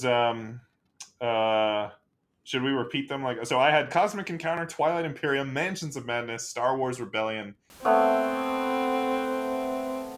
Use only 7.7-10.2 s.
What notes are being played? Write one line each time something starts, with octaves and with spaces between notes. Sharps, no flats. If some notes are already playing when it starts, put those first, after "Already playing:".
A3 B3 C4 C#5